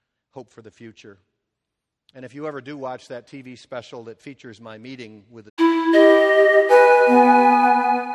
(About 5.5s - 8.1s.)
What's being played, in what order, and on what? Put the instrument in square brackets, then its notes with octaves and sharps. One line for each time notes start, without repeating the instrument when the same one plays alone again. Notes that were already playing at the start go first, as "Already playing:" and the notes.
[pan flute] E4
[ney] G4 [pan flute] D#5
[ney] B4 [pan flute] G#5
[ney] B3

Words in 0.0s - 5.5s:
hope for the future. And if you ever do watch that TV special that features my meeting with the